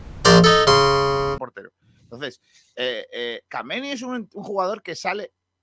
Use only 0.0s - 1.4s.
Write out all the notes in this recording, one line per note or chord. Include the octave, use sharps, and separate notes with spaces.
A#1 C5 D5 A#5
D#4 A4
C#3 C6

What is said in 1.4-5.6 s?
portero. Entonces, eh, eh, Kameni es un jugador que sale,